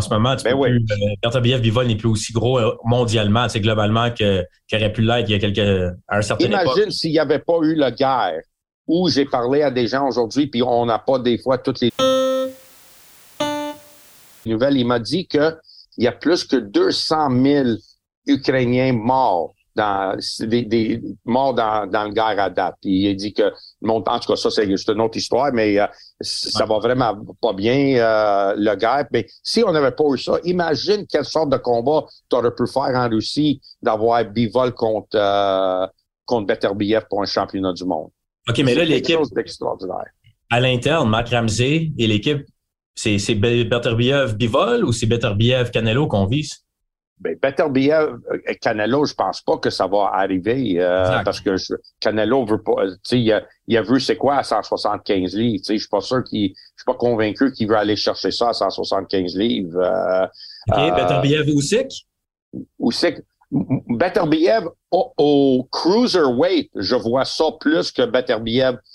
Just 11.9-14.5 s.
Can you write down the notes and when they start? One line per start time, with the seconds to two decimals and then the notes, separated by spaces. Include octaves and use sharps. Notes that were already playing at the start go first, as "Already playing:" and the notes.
11.99 C4
13.40 D4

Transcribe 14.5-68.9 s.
nouvelles. Il m'a dit que il y a plus que 200 000 Ukrainiens morts dans des, des morts dans, dans le guerre à date. il dit que en tout cas, ça, c'est juste une autre histoire, mais euh, ça va vraiment pas bien, euh, le guerre. Mais si on n'avait pas eu ça, imagine quelle sorte de combat tu aurais pu faire en Russie d'avoir bivol contre, euh, contre Beterbiev pour un championnat du monde. OK, mais là, l'équipe. À l'interne, Marc Ramsey et l'équipe, c'est Beterbiev Bivol ou c'est Beterbiev Canelo qu'on vise? Ben, Beterbiev, euh, Canelo, je pense pas que ça va arriver euh, parce que Canelo veut pas, tu sais, il a, il a vu c'est quoi à 175 livres, tu sais, je suis pas sûr qu'il, je suis pas convaincu qu'il veut aller chercher ça à 175 livres. Euh, ok, euh, Beterbiev Usyk. Usyk, Beterbiev au, au, cruiserweight, je vois ça plus que Beterbiev